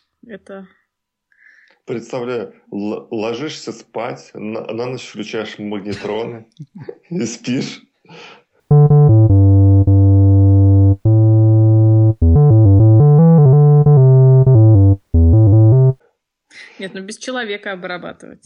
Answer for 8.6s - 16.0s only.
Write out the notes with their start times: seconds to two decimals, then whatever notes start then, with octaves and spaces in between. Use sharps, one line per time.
8.71 D3
8.90 D3
9.09 A2
9.29 G2
9.87 G2
11.05 A2
12.22 E2
12.36 D3
12.50 A2
12.65 G2
12.80 A2
13.00 D3
13.19 E3
13.38 D3
13.46 C3
13.53 D3
13.86 D3
13.97 C3
14.46 C3
14.55 A2
14.75 G2
15.14 E2
15.33 A2
15.47 G2
15.53 A2
15.72 C3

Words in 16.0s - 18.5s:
Нет, ну без человека обрабатывать.